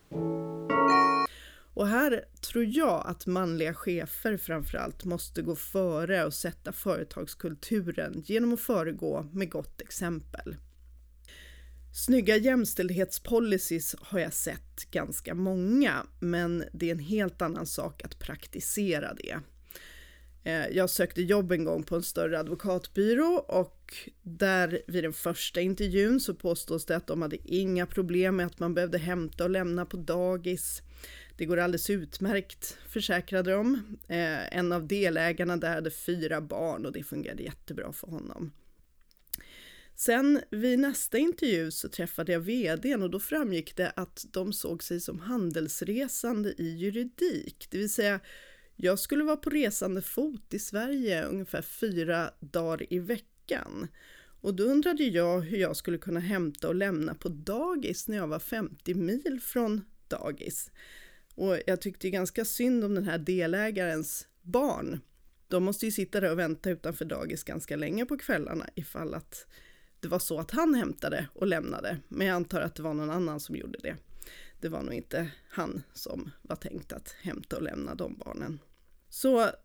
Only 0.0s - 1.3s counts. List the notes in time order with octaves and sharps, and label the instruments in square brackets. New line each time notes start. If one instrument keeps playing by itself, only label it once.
[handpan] E3 C#4 A4
[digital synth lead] C#4 [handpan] A4 A#4 E5
[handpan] F#4 [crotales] C#6 A#6 D7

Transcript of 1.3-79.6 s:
Och här tror jag att manliga chefer framförallt måste gå före och sätta företagskulturen genom att föregå med gott exempel. Snygga jämställdhetspolicies har jag sett ganska många, men det är en helt annan sak att praktisera det. Eh, jag sökte jobb en gång på en större advokatbyrå och där vid den första intervjun så påstås det att de hade inga problem med att man behövde hämta och lämna på dagis. Det går alldeles utmärkt, försäkrade de. Eh, en av delägarna där hade fyra barn och det fungerade jättebra för honom. Sen vid nästa intervju så träffade jag vdn och då framgick det att de såg sig som handelsresande i juridik, det vill säga jag skulle vara på resande fot i Sverige ungefär fyra dagar i veckan. Och då undrade jag hur jag skulle kunna hämta och lämna på dagis när jag var 50 mil från dagis. Och jag tyckte ganska synd om den här delägarens barn. De måste ju sitta där och vänta utanför dagis ganska länge på kvällarna ifall att det var så att han hämtade och lämnade, men jag antar att det var någon annan som gjorde det. Det var nog inte han som var tänkt att hämta och lämna de barnen. Så